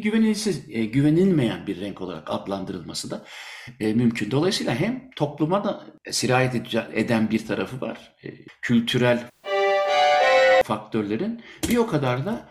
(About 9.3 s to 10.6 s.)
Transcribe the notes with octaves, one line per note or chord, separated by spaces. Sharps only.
G4 D5
G#4 D5 F#5 G5
C5 E5 F#5 G5 A#6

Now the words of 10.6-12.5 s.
faktörlerin bir o kadar da